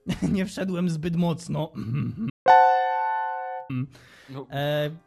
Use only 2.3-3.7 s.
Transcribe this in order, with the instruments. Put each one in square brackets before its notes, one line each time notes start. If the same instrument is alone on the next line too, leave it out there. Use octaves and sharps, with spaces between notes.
[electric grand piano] C5 F#5 A5